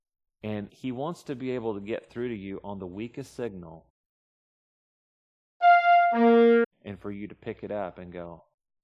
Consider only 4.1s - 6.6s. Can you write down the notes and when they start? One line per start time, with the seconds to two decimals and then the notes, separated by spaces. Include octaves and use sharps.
5.62 F5
6.13 A#3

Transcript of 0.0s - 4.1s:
And he wants to be able to get through to you on the weakest signal